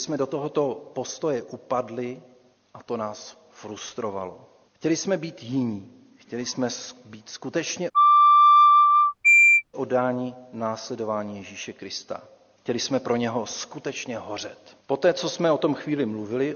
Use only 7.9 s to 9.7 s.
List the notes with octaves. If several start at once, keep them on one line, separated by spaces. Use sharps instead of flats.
D6
D7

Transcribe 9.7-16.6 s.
odáni následování Ježíše Krista. Chtěli jsme pro něho skutečně hořet. Poté, co jsme o tom chvíli mluvili,